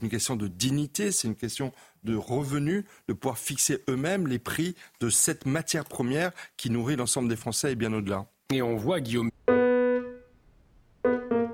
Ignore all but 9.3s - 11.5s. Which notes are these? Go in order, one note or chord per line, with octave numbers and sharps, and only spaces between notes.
B3
B3
A#3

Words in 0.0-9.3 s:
une question de dignité, c'est une question de revenus, de pouvoir fixer eux-mêmes les prix de cette matière première qui nourrit l'ensemble des Français et bien au-delà. Et on voit, Guillaume